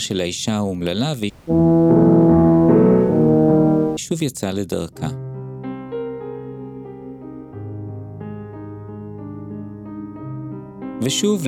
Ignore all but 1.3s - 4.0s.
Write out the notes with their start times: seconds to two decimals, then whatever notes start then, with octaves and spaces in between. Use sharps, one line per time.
1.49 E2 E3
1.88 B2 F#3 A3
2.29 E2
2.68 B2 F#3 A3
3.08 A#2 D#3
3.48 G3 A#3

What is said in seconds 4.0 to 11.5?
שוב יצאה לדרכה. ושוב